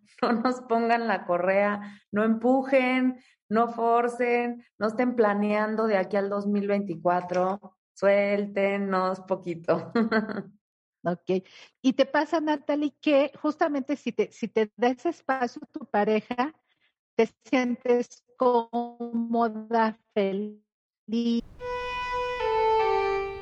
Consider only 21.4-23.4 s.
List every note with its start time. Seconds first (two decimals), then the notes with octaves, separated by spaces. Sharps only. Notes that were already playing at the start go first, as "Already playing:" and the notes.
21.62 B4
22.40 A4
22.80 G4